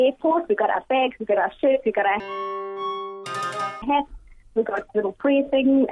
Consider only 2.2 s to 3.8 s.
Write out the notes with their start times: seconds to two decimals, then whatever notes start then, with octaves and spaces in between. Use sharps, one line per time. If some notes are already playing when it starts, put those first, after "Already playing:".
Already playing: G3
2.28 C#6
2.77 C#6
3.26 F3 D#6
3.34 G3
3.43 F3
3.52 G#3
3.59 G3